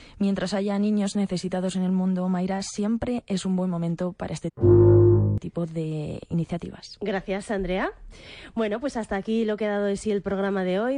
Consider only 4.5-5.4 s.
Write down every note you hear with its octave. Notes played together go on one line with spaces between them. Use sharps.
G#1 F4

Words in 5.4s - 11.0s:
tipo de iniciativas. Gracias, Andrea. Bueno, pues hasta aquí lo que ha dado de sí el programa de hoy.